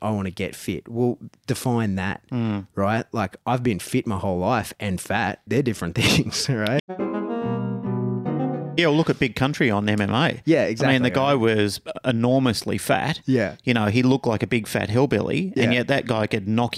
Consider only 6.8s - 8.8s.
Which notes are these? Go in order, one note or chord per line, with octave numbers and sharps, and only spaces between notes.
F#3
G3 B3 E4 G#4 C5
G#3
A#3
B2 G3 B3
B2 G3 B3
D3 F#3 A#3 B3 D#4 F#4
C4
B3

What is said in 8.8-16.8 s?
Yeah, well, look at Big Country on MMA. Yeah, exactly. I mean, the guy was enormously fat. Yeah. You know, he looked like a big fat hillbilly, and yet that guy could knock